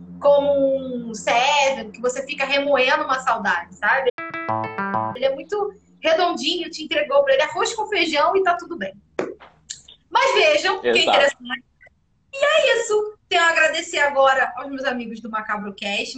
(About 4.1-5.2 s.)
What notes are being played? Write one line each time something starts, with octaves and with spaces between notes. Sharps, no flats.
E4
E4
A2
A4
G3
A2